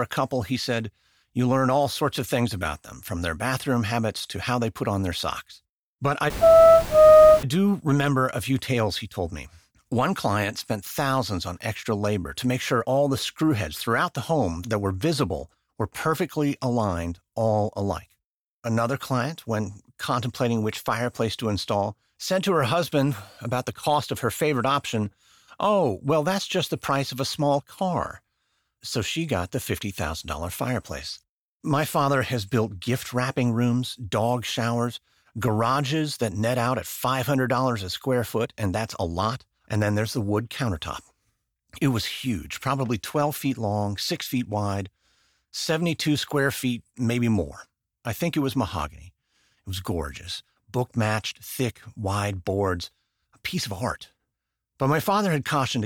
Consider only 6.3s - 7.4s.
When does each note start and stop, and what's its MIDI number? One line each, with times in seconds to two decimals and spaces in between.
6.43 6.77 76
6.92 7.34 75